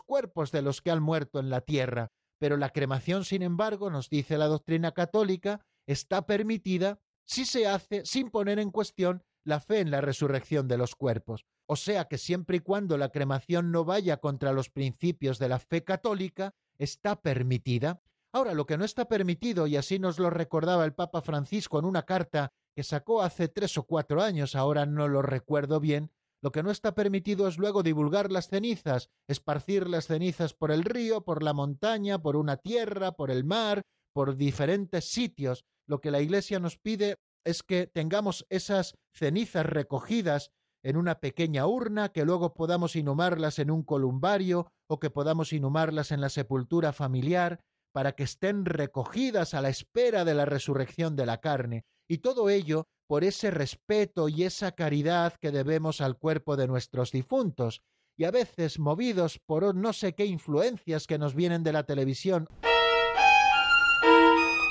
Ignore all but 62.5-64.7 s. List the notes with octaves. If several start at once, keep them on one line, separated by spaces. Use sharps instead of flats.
A#4 E5
G5 G#5
F6
E4 A#4
D#6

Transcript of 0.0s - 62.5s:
cuerpos de los que han muerto en la tierra, pero la cremación, sin embargo, nos dice la doctrina católica, está permitida si se hace sin poner en cuestión la fe en la resurrección de los cuerpos. O sea que siempre y cuando la cremación no vaya contra los principios de la fe católica, está permitida. Ahora, lo que no está permitido, y así nos lo recordaba el Papa Francisco en una carta que sacó hace tres o cuatro años, ahora no lo recuerdo bien, lo que no está permitido es luego divulgar las cenizas, esparcir las cenizas por el río, por la montaña, por una tierra, por el mar, por diferentes sitios. lo que la Iglesia nos pide es que tengamos esas cenizas recogidas en una pequeña urna, que luego podamos inhumarlas en un columbario o que podamos inhumarlas en la sepultura familiar, para que estén recogidas a la espera de la resurrección de la carne, y todo ello por ese respeto y esa caridad que debemos al cuerpo de nuestros difuntos, y a veces movidos por no sé qué influencias que nos vienen de la televisión